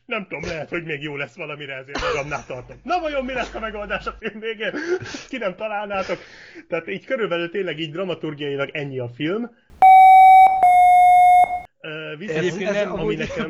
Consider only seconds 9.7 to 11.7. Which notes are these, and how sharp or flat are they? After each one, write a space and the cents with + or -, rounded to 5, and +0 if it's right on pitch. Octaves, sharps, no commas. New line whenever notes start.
F#5 +40
F#5 -45